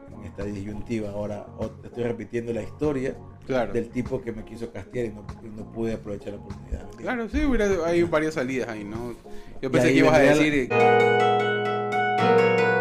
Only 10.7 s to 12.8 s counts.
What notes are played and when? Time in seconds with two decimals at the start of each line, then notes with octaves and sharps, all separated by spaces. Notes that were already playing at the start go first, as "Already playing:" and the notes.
Already playing: A#2 G#3 B3 D#5
10.80 F#5
11.00 F#5
11.20 E5
11.40 F#5
11.65 E5
11.92 F#5
12.18 A#2 F#3 B3 E5
12.38 C#5
12.58 B4